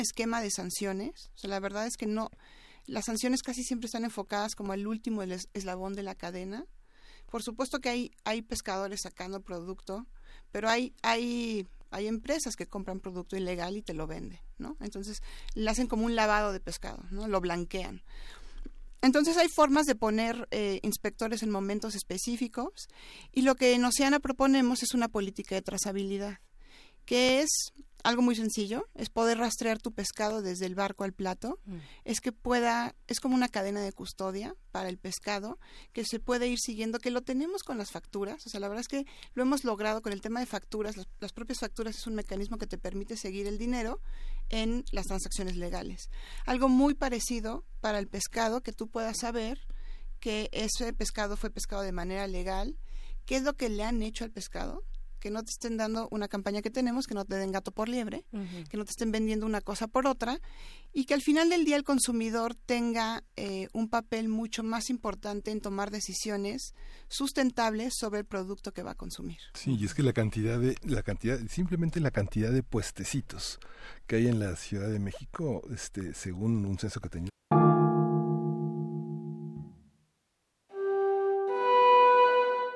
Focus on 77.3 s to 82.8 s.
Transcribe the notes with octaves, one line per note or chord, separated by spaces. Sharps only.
D#3 A3 F4 F5 G#5 D6
G4
B4